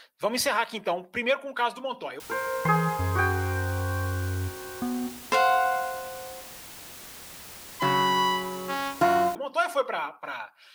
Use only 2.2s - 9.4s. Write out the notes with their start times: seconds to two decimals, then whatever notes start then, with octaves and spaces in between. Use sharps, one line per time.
2.30 A#4 C5
2.65 E3 G#4 C6
2.99 F#2
3.15 F#4 G5
4.82 B3
5.32 C5 F5 F#5
7.82 C#3 F#3 B5
8.68 C#4
9.01 F#2 F4 F#4 A#5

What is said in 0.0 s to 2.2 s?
Vamos encerrar aqui então. Primeiro com o caso do Montoya.